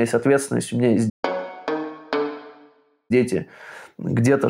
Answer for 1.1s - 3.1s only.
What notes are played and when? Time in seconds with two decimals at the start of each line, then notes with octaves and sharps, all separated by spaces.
1.24 F#3
1.68 D#3
2.13 D3